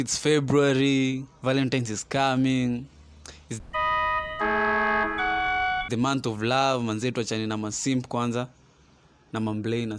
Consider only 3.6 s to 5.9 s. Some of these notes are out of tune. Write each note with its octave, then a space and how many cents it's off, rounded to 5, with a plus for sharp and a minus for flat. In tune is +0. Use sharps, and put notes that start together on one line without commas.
D#5 +0 B5 +0
A3 +0 E4 -40 G#4 +10
F#5 +0 C#6 +40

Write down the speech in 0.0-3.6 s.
it's february valentines is coming. Is